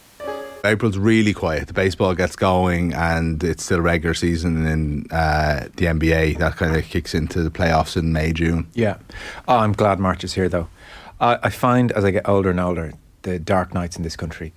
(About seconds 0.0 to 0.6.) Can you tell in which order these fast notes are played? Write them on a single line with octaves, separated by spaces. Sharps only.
D5 C#4 G#4